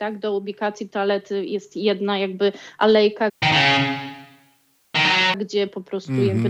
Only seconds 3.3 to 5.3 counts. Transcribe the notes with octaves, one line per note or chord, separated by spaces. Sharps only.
D#3
C#3
D#3
F#3